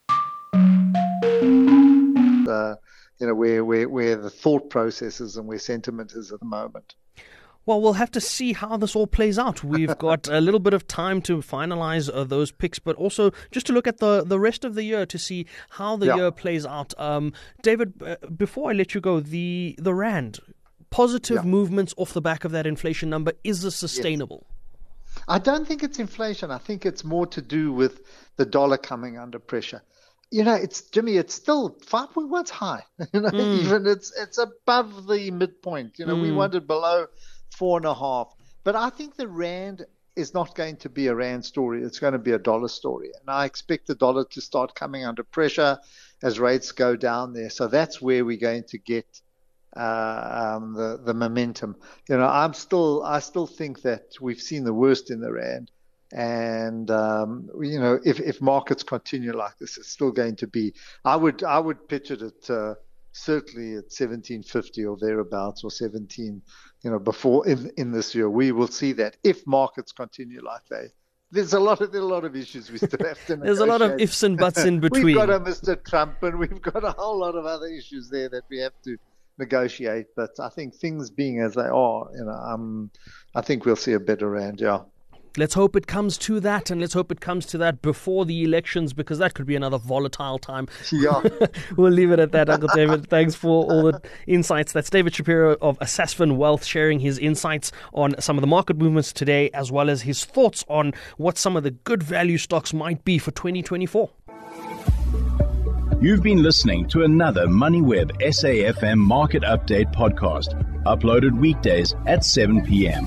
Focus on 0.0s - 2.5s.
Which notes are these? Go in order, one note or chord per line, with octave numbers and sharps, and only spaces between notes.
D6
F#3
F5
A#4
C4
C#4
B3